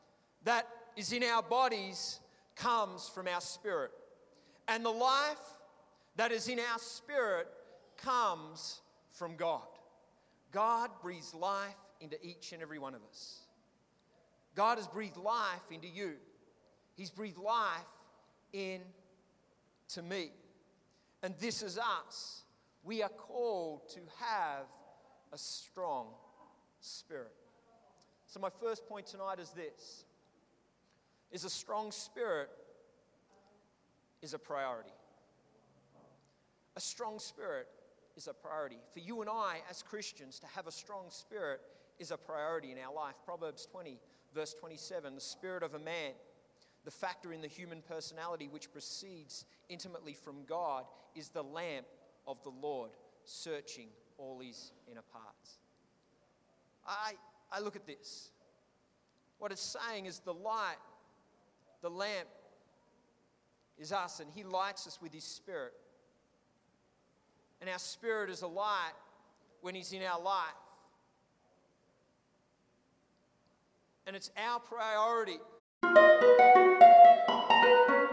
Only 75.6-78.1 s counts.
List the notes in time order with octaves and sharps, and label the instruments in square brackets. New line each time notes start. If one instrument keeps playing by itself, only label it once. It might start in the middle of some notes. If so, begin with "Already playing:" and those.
[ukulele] F4
D#5
B4
F#5
F#4
F5
E5
B5
A#5
B4
C#4